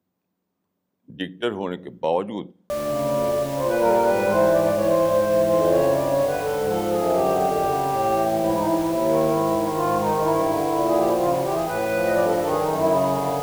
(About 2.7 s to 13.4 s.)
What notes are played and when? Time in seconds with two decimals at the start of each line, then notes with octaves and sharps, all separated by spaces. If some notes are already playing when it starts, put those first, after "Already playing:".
Already playing: D2 D5
2.86 C#3
3.09 F2
3.33 C#3
3.57 A#2 C5
3.69 B4
3.80 G3 A#4
3.87 A4
3.93 A#4
4.04 G#2 B4
4.28 E3 C5
4.51 G#2 D5
4.64 D5
4.76 E3 C#5
4.87 C5
5.00 G#2
5.23 E3
5.47 F2 C5
5.70 C#3 C#5
5.94 G2 D5
6.11 C#5
6.19 D3
6.27 B4
6.43 G#2 A4
6.67 F3 A4
6.90 F#2 G#4
7.14 D3 G4
7.28 F#4
7.37 F2 G4
7.62 C#3
7.85 A2
8.09 E3
8.32 G#2
8.45 E4
8.57 E3 D#4
8.69 E4
8.81 D#2
9.05 D#3
9.28 G#2
9.52 D#3
9.76 G#2 F4
10.00 D#3 D#4
10.17 D#4
10.23 G2 E4
10.48 D3
10.71 A#2
10.87 G#4
10.95 F3 G4
11.08 F#4
11.19 C#3 F4
11.30 F#4
11.42 E3 G4
11.54 G#4
11.66 A2 B4
11.90 F3
12.06 D#5
12.14 G2 D5
12.25 A4
12.38 D#3 A4
12.50 G#4
12.61 F#2 D#4
12.78 E4
12.85 C#3
12.93 G#4
13.09 D3